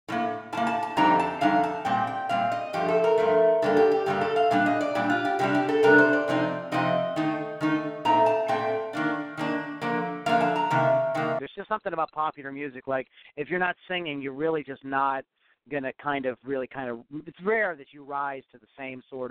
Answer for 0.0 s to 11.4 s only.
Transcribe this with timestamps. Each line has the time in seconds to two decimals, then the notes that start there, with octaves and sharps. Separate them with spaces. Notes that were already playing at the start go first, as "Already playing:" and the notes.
0.08 A2 G3 A#3
0.53 A2 G3 A5
0.57 A#3
0.67 A5
0.83 A5
0.97 F2 D3 G3 C4 D#4 A#5
1.20 A5
1.41 F2 D3 G3 D#4 F5
1.64 A5
1.85 A#2 G3 C4 G5
2.07 G5
2.29 A#2 G3 C4 F5
2.52 D#5
2.73 G2 F3 A3 G4
2.89 A4
3.04 A#4
3.18 G2 F3 A3
3.62 G2 D3 G3 A#3 A4
3.77 G4
3.92 G4
4.06 G2 D3 G3 A#3 G4
4.21 A4
4.36 F5
4.51 A#2 G3 D4 F5
4.66 D#5
4.81 D5
4.95 A#2 G3 D4 G4
5.10 F4
5.25 G4
5.39 C3 G3 D4 G4
5.55 G4
5.69 A4
5.83 C3 G3 D4 A#4
5.98 C5
6.13 D5
6.28 C3 F3 C4 D#4
6.72 C3 F3 C4 D#4 D#5
7.16 D#3 A3 D#4
7.61 D#3 A3 D#4
8.05 A#2 A3 C4 D#4 A#5
8.26 A5
8.48 A#2 A3 C4 G5
8.93 D#3 A#3 D4
9.37 D#3 A#3 D4
9.82 D3 F3 A#3
10.26 D3 F3 A#3 F5
10.41 A5
10.56 A#5
10.70 C3 D#3 A#3
11.15 C3 D#3 A#3